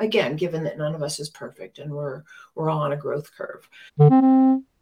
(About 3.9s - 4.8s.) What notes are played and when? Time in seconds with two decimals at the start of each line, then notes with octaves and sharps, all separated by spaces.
3.99 D3
4.10 C4
4.21 C4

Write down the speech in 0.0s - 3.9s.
Again, given that none of us is perfect and we're we're all on a growth curve.